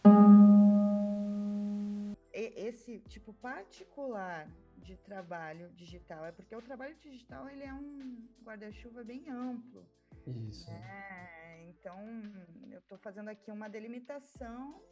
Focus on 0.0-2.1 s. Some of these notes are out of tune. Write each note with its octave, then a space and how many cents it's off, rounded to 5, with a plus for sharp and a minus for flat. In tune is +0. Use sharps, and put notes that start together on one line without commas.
G#3 -20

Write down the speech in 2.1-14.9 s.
Esse tipo particular de trabalho digital, é porque o trabalho digital ele é um guarda-chuva bem amplo. Isso. É, então, eu estou fazendo aqui uma delimitação